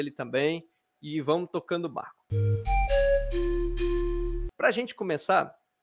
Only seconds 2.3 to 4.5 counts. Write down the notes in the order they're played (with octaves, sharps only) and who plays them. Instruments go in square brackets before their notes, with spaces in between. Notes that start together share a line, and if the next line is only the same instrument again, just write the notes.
[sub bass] G#2 [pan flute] A#4
[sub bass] F#1 [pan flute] G5
[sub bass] D1 [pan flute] C#5
[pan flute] F4
F4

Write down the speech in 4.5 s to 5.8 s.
Para a gente começar.